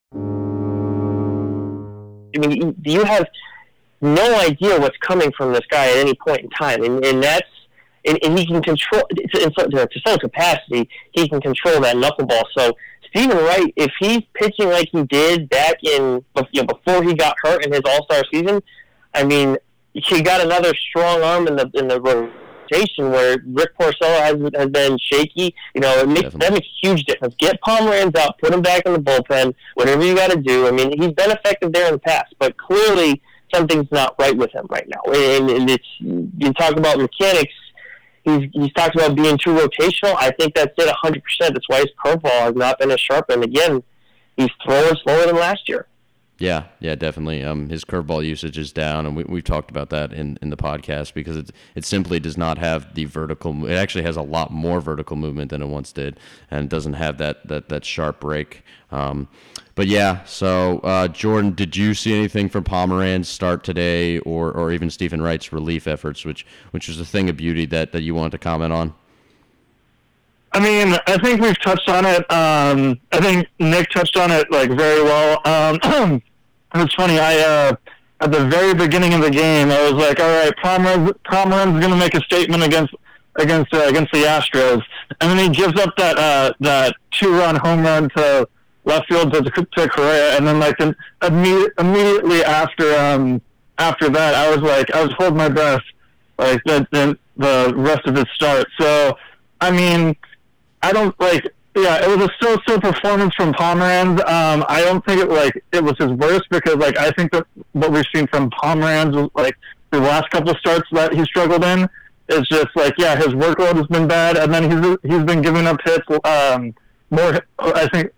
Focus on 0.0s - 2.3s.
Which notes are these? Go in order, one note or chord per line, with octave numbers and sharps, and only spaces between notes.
D2 G#2